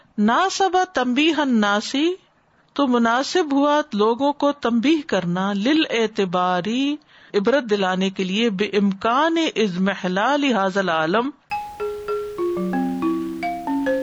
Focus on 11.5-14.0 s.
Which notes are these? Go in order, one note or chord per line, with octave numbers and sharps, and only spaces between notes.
G#5
G#4
G#4
F4
F#3
C4
E4
F5
C#4
C5